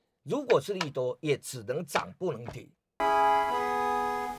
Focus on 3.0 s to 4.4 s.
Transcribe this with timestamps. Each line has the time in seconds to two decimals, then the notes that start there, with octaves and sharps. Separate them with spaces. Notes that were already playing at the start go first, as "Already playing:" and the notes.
Already playing: C#4 E4 G#4 B5
3.50 B3 G#4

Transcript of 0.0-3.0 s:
如果是利多，也只能涨不能跌。